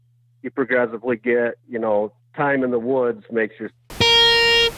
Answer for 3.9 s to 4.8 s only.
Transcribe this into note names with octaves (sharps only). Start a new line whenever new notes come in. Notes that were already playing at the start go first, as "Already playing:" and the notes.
A#4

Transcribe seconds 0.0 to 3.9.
You progressively get. You know, time in the woods makes